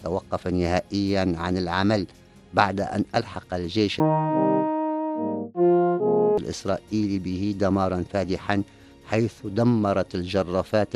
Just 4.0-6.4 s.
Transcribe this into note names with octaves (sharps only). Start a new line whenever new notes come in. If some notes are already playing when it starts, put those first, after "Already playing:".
Already playing: D#3 D#4
C3 D#3 G3
G#2 G3 A#3
F3 F4
C3 F3 G#3 A#3 G#4